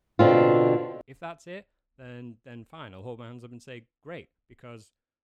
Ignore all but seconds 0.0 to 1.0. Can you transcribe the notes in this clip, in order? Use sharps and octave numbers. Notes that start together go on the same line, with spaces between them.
B2 D3 C4 F4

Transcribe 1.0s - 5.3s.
If that's it, then then fine. I'll hold my hands up and say great because